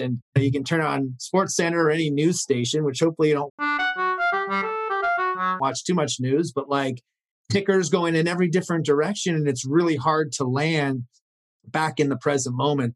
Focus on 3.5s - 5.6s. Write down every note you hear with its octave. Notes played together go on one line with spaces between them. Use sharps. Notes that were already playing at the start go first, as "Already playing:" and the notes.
D4
F#5
F#4
F5
G4
G3
A4
G4
F5
F#4
F#3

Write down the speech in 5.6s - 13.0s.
watch too much news, but like tickers going in every different direction. And it's really hard to land back in the present moment.